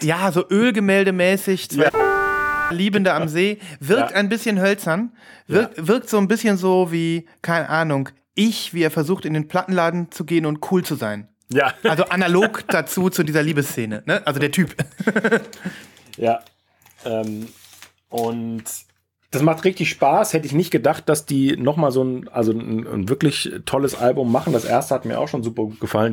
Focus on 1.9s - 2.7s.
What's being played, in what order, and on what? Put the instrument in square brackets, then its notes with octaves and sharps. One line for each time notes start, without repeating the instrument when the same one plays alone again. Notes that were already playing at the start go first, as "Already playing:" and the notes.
[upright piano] A4
[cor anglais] D4 [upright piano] G4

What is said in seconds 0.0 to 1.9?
Ja, so Ölgemäldemäßig, zwei Ja.